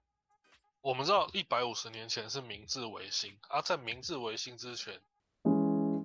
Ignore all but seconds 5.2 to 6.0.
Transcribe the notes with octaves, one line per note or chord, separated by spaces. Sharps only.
E3 G#3 C#4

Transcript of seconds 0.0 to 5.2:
我们知道一百五十年前是明治维新，啊，在明治维新之前